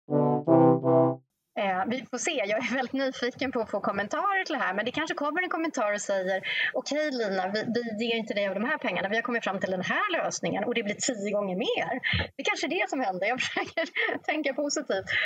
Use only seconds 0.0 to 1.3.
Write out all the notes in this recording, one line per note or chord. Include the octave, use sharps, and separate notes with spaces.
B2 D3
C3 E3
C3 E3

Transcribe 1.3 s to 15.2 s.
Eh, vi får se. Jag är väldigt nyfiken på att få kommentarer till det här. Men det kanske kommer en kommentar och säger okej okay, Lina, vi, vi ger inte dig av de här pengarna. Vi har kommit fram till den här lösningen och det blir tio gånger mer. Det är kanske är det som händer. Jag försöker tänka positivt.